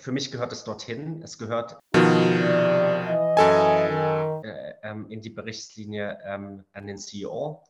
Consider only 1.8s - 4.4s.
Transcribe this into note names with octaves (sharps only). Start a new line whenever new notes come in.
B2 D#3 F3 D#4 F#4
C3 D5
E3 D#5
F#2 A4 G#5
D#3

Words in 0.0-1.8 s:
für mich gehört es dorthin. Es gehört